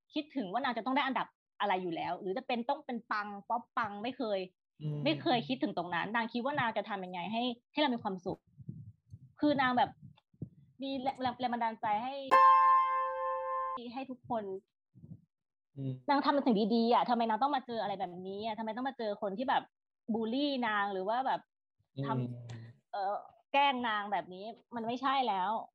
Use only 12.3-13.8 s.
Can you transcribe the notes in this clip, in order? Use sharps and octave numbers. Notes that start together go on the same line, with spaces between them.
C5 A5 C6